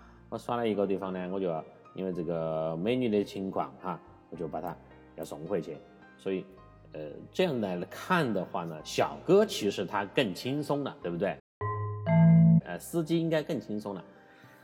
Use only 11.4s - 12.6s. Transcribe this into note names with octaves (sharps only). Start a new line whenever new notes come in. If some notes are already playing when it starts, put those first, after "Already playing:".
G#2
E3 A3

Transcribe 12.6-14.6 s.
呃，司机应该更轻松了。